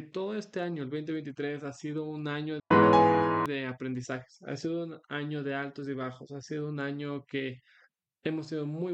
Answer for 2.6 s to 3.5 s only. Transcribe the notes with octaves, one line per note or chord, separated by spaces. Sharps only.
G#2 E3 G#3 B3 B4
C#5
G#5